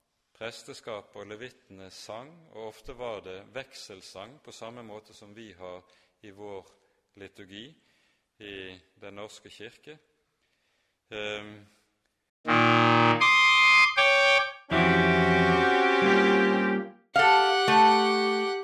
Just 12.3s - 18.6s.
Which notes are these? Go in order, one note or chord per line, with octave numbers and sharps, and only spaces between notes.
A#2 D#3
C6 D6 D#6
C#5 G5 D6
F2 E3 C4 C#4 E4 F#4 G4
G3 A#3 F4
G4 A4 F5 F#5
A3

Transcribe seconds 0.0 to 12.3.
presteskapet og levittene sang, og ofte var det vekselsang, på samme måte som vi har i vår liturgi i Den norske kirke. Ehm,